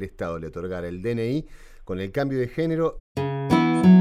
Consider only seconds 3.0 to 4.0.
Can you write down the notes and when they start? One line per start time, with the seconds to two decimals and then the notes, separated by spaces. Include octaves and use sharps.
3.17 C#3
3.50 E3 B3 E4
3.83 F#3